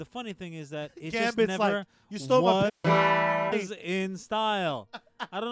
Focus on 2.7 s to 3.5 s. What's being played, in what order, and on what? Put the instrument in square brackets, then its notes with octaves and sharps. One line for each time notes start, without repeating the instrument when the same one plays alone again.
[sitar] E3 G3 A3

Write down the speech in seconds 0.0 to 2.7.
the funny thing is that it just never like, "You stole my